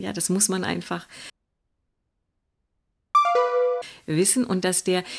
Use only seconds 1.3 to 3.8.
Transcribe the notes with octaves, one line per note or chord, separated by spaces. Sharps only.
D6
F5
B4